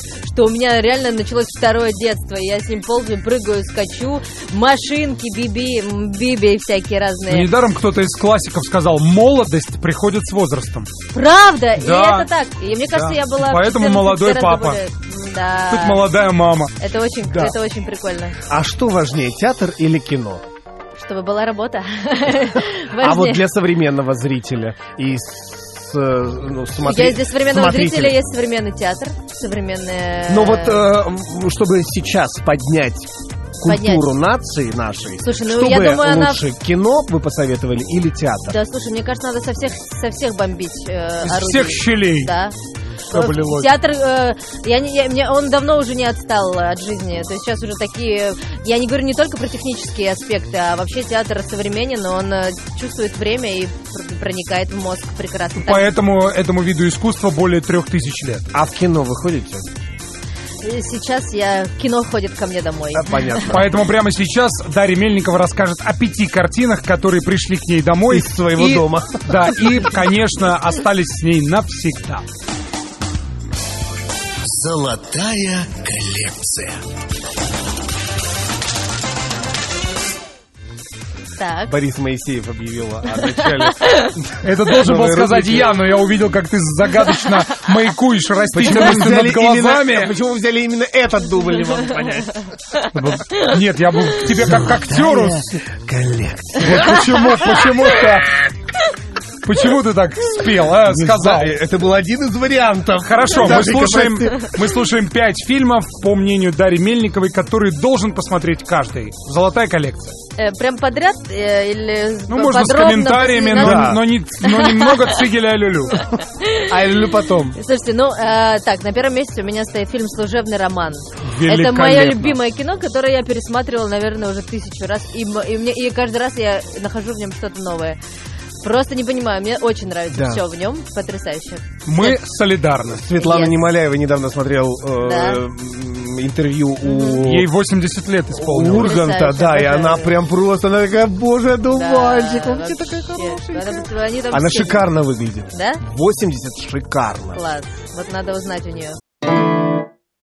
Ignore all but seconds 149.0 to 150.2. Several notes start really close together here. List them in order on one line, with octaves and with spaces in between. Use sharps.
D3 E3 E4 A3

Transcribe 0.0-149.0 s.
что у меня реально началось второе детство. Я с ним ползаю, прыгаю, скачу, машинки, биби, биби всякие Ну, разные. Недаром кто-то из классиков сказал, молодость приходит с возрастом. Правда, и Да. это так. И мне кажется, Да. я была... Поэтому 14 молодой папа. более- Да. Тут молодая мама. Это очень, Да. это очень прикольно. А что важнее, театр или кино? Чтобы была работа. А вот для современного зрителя и с, ну, смотри- Есть для современного смотрителя. зрителя есть современный театр, современные... Но вот, э, чтобы сейчас поднять культуру Поднять. нации нашей, Слушай, ну, чтобы я думаю, она- лучше кино вы посоветовали или театр? Да, слушай, мне кажется, надо со всех, со всех бомбить э, Из орудий. всех щелей. Да. Театр, э, я не, я- мне, он давно уже не отстал от жизни. То есть сейчас уже такие... Я не говорю не только про технические аспекты, а вообще театр современен, он э, чувствует время и пр- проникает в мозг прекрасно. Поэтому этому виду искусства более трех тысяч лет. А в кино вы ходите? э, Сейчас я кино ходит ко мне домой. А, понятно. Поэтому прямо сейчас Дарья Мельникова расскажет о пяти картинах, которые пришли к ней домой. Из своего И- дома. Да, и, конечно, остались с ней навсегда. Золотая коллекция. Так. Борис Моисеев объявил о начале. Это должен был сказать я, но я увидел, как ты загадочно маякуешь растительностью взяли над глазами. Почему взяли именно этот дубль, не могу понять. Нет, я был к тебе как к актеру. Коллекция. Вот почему, почему так? Почему ты так спел, а? Сказал. знаю, Это был один из вариантов. Хорошо, мы слушаем, мы слушаем пять фильмов, по мнению Дарьи Мельниковой, которые должен посмотреть каждый. Золотая коллекция. Э, прям подряд э, или Ну, можно с комментариями, но, Да. но, не, но немного цигеля и люлю. А я люблю потом. Слушайте, ну, э, так, на первом месте у меня стоит фильм «Служебный роман». Это мое любимое кино, которое я пересматривала, наверное, уже тысячу раз. И, и, мне, и каждый раз я нахожу в нем что-то новое. Просто не понимаю, мне очень нравится Да. все в нем. Потрясающе. Мы солидарны. Светлана Yes. Немоляева недавно смотрел э, Да. м, интервью у... Ей 80 лет исполнилось. Урганта, Потрясающе, да, и обожаю. она прям просто, она такая, боже, одуванчик, Да, вообще такая хорошая. Она- шикарно выглядит. Да? 80 шикарно. Класс. Вот надо узнать у нее.